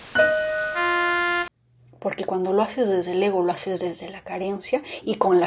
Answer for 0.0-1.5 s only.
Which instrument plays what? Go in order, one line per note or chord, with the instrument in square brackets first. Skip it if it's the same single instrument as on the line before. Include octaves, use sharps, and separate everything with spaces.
[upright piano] D#5 F#6
[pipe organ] F4